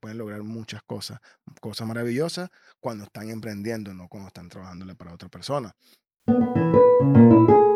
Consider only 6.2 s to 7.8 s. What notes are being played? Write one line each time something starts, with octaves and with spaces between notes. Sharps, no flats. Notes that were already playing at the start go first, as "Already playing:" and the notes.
B3
B3
E3
B4
C#3
A#2
E4
G#4